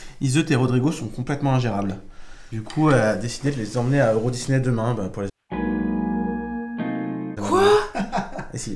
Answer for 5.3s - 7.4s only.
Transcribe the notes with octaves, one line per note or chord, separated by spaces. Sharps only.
A#1 F#3 G#3 A#3 D4 D#4 B4 G#5
C3 F#3 A3 C4 D#4 F4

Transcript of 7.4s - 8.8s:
emmener. Quoi Et si.